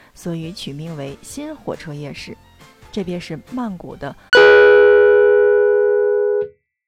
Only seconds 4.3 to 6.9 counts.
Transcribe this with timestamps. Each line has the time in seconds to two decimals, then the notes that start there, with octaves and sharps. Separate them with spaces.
4.33 G#4 B4 F#6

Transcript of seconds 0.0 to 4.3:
所以取名为新火车夜市。这便是曼谷的